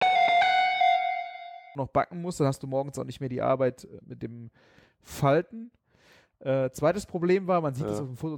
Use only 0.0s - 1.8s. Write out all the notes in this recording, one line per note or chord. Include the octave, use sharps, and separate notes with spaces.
F#5
F5
F5
F#5
F5